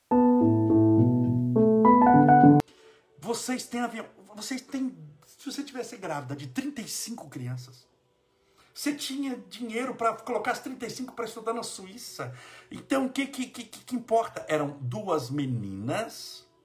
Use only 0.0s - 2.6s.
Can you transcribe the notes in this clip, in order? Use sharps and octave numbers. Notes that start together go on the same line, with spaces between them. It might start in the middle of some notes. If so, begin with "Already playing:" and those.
B3 A5
A2
A2
B2
B2
A3
B3 B5
A5
F#5
D3
F#5
D3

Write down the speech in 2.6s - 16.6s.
Vocês têm avião. Vocês têm. Se você tivesse grávida de 35 crianças, você tinha dinheiro para colocar as 35 para estudar na Suíça. Então, o que, que, que, que importa? Eram duas meninas